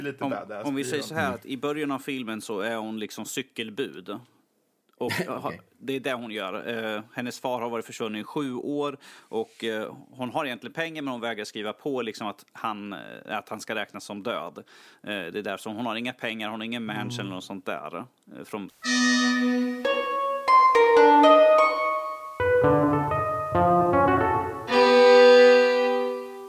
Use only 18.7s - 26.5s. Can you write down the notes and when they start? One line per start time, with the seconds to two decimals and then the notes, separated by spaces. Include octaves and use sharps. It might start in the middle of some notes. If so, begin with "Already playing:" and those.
18.84 B3 D5 D#5
19.85 C#5
20.48 C6
20.75 A#4
20.97 D4
21.23 D#5
21.58 C#6
22.40 B4
22.64 D3
22.93 A4
23.11 D#5
23.55 F3
23.93 C#4
24.08 F#4
24.21 A4
24.68 B3 G4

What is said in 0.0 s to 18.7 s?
lite om, badass. Om vi säger så här att i början av filmen så är hon liksom cykelbud. Och okay. det är det hon gör. Uh, hennes far har varit försvunnen i sju år och uh, hon har egentligen pengar men hon vägrar skriva på liksom att, han, uh, att han ska räknas som död. det är där som hon har inga pengar, hon har ingen mansion mm. eller något sånt där från